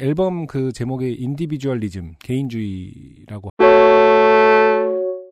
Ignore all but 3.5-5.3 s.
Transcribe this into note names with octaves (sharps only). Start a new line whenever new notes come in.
A3 F#4 C#5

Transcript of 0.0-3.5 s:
앨범 그 제목이 Individualism 개인주의라고